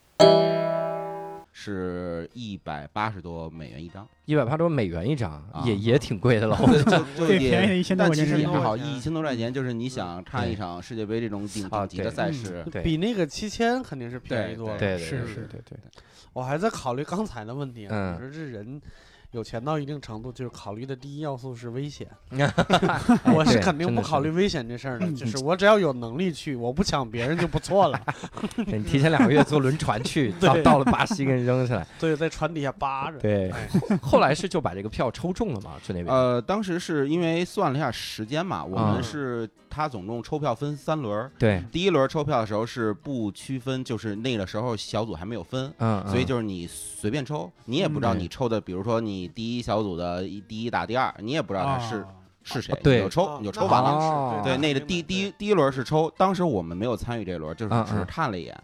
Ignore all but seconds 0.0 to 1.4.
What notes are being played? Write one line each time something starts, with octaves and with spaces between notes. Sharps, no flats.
E3 G3 D#5 E5